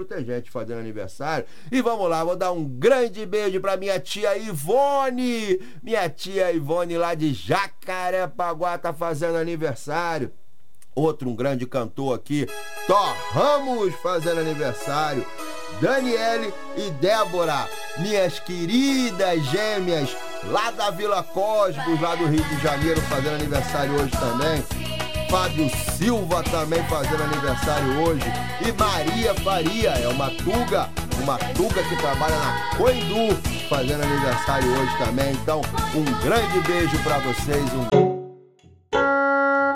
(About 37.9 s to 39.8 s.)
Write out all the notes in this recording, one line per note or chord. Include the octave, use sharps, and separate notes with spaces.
C#3 F#3 C4
C#4 A4 B4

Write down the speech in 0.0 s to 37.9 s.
tem gente fazendo aniversário. E vamos lá, vou dar um grande beijo pra minha tia Ivone. Minha tia Ivone lá de Jacarepaguá tá fazendo aniversário. Outro um grande cantor aqui, Thor Ramos fazendo aniversário. Daniele e Débora, minhas queridas gêmeas, lá da Vila Cosmos, lá do Rio de Janeiro, fazendo aniversário hoje também. Fábio Silva também fazendo aniversário hoje. E Maria Faria, é uma tuga, uma tuga que trabalha na Coindu, fazendo aniversário hoje também. Então, um grande beijo pra vocês, um